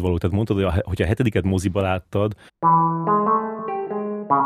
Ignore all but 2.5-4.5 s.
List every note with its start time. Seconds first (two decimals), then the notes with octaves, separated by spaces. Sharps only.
2.63 E3
3.07 G#3
3.26 A3
3.68 G4
3.91 G#3
4.30 C#3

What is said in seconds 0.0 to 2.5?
való? Tehát mondtad, hogy a, hogy a hetediket moziba láttad,